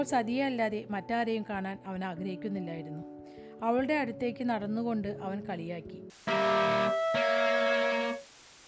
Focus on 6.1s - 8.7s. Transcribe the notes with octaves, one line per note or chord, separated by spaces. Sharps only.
G3 A#3 G4 E5
A#3 C#5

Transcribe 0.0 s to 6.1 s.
സതിയെ അല്ലാതെ മറ്റാരെയും കാണാൻ അവൻ ആഗ്രഹിക്കുന്നില്ലായിരുന്നു. അവളുടെ അടുത്തേക്ക് നടന്നുകൊണ്ട് അവൻ കളിയാക്കി.